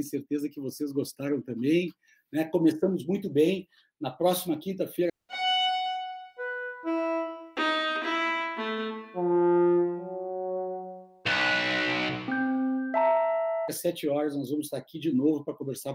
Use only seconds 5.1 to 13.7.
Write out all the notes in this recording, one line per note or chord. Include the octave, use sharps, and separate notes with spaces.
F#5
B4
E4
D#4
E4
A3
F3
F#3
B1 B4
C4 G6
E5 A5 A#5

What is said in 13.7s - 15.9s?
às sete horas, nós vamos estar aqui de novo para conversar